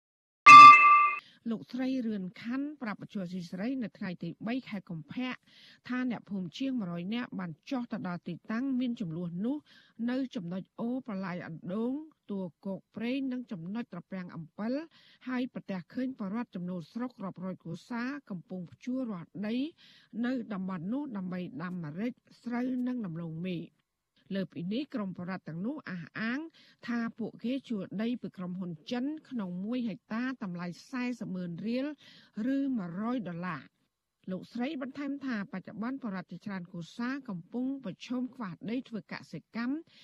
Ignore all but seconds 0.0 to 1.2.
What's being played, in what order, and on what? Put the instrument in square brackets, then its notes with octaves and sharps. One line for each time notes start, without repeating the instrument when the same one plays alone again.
[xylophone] D6 C7 D#7 E7